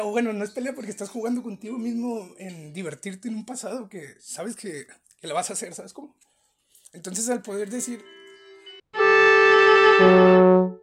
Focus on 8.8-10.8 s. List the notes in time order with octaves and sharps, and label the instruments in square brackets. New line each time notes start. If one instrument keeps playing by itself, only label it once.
[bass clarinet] G4 [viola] A4
[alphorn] F#3